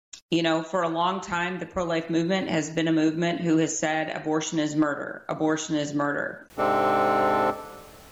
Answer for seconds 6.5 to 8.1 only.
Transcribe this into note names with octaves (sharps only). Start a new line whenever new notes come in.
G#2 C3 G#3 C4 D4 A4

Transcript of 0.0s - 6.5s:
you know, for a long time, the pro life movement has been a movement who has said abortion is murder, abortion is murder.